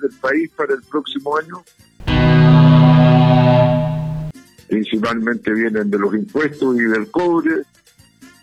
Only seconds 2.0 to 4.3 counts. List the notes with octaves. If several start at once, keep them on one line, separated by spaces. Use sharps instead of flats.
B2 D#3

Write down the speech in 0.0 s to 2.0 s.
del país para el próximo año.